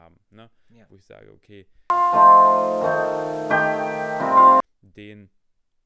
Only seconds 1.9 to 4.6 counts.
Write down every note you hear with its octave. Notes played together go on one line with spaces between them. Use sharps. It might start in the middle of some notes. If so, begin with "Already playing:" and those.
Already playing: F4 F5
F3 A3 D#4
D#3 A3 D#4
D#3 A3 D#4 G4 G5
C3 G3 C4 F4
F4 F5